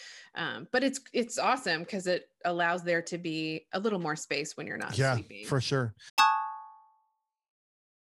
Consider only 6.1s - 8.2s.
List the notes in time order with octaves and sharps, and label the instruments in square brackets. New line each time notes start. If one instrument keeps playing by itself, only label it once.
[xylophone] G#5 A5 C#6 D#6 F#6 G#6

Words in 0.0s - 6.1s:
Um, but it's it's awesome because it allows there to be a little more space when you're not yeah, sleeping. for sure.